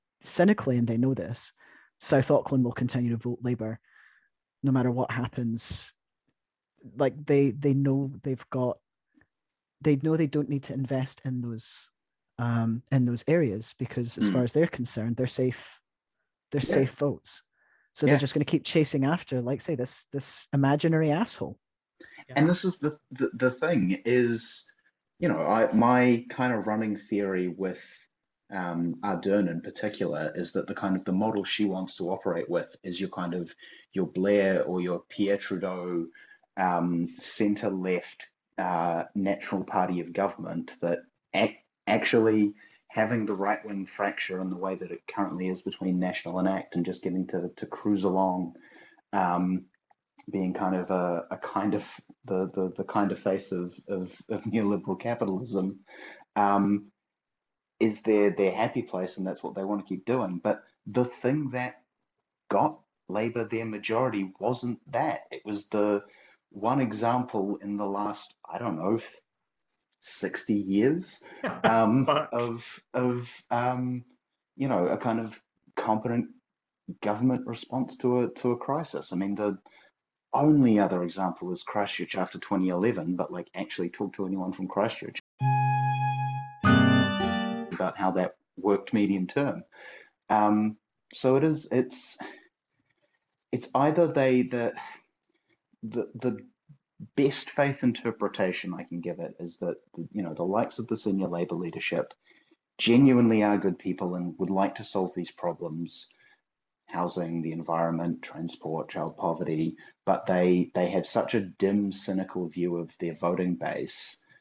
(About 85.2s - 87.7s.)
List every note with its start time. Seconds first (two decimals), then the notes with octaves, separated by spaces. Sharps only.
85.41 C3 G#5
86.64 G#2 C3 G3 A#3 D5 A5 D#6 F#6
87.20 A#3 G4